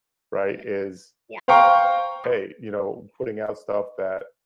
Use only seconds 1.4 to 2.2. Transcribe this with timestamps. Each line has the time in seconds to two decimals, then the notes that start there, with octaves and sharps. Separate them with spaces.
1.48 C5 F5 G5 A#5 C#6